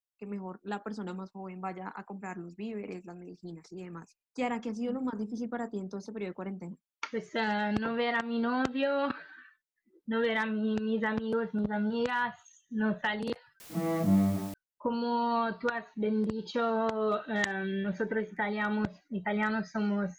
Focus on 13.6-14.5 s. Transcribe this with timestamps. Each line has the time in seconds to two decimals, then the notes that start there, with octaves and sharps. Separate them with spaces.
13.76 E3
14.08 G2